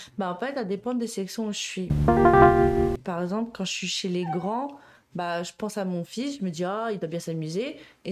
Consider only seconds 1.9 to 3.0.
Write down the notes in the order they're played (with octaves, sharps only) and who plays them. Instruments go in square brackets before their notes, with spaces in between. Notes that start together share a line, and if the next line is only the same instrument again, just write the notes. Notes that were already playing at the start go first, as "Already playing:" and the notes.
Already playing: [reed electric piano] D2
A#3 F4
G4
F4
C2 G4
F4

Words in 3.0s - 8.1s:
Par exemple, quand je suis chez les grands bah, je pense à mon fils, je me dis, ah, il doit bien s'amuser, et